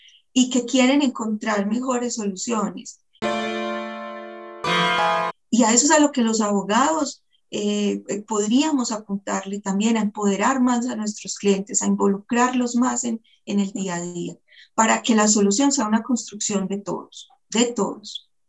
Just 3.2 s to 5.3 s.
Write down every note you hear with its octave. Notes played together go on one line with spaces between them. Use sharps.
A3 F4 D5
F3 A3 B4 D6
E5 G#5